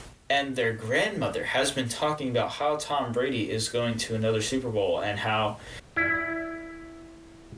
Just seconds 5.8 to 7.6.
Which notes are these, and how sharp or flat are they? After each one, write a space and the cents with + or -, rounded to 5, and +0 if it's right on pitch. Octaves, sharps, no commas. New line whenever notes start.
E4 +0 D5 +0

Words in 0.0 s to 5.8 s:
and their grandmother has been talking about how Tom Brady is going to another Super Bowl and how